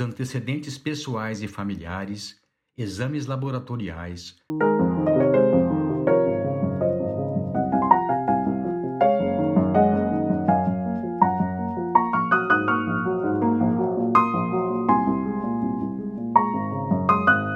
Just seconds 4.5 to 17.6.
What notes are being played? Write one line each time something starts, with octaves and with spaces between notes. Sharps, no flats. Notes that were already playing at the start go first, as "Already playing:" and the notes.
Already playing: D#3
G#3 A#4
F2
D#3
D#5
C3 C#5
G#3 C5
F2
D#3
C3
F3 A#4 C#5
G#1
C#3
F#2
F3 C5 D#5
G#1
C#3
F#2
C2 D#5 F#5
C2 F5 G#5
C6
F3 F#5 A#5
C3 F5 G#5
C2 F5 G#5
C2
F3
C3
G#3 C#5 F5
F#1
D#3
F#2
G#3 D#5 F#5
F#1
D#3
F#2
F#2 F5 G#5
F#2
A#3
F3
F#2 F#5 A#5
F#2
A#3
F3
A#3 A#5 C#6
A#1 C#6 F6
F#3 D#6 F#6
G#2 D#6 F#6
A#3 C#6 F6
A#1
F#3
G#2
A#3
A#1
F#3
A#2
A#3 C6 D#6
A#1
F#3
A#2
C2 G#5 C6
C2
G#3
A#2
C2
C2
G#3
A#2
G#3 A#5 C#6
G#1
C#3
F#2
G#3 C6 D#6
G#1 D#6 F#6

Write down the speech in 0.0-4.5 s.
antecedentes pessoais e familiares, exames laboratoriais,